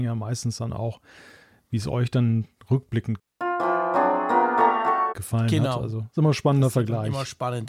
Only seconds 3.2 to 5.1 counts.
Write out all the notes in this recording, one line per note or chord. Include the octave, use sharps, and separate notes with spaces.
F4
E3 F3 E5 G5
F#3 C4 D4 G#4
A#3 B3 F4
A3 G4 D5 A#5
F#4 A4 C#6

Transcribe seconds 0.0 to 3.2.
ja meistens dann auch, wie es euch dann rückblickend